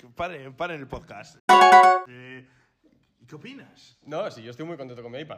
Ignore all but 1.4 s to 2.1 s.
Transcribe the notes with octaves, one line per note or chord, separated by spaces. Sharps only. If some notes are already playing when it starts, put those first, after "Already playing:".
F#4 C#5 F#5 B5
G#5 C#6
F#5 B5
F#5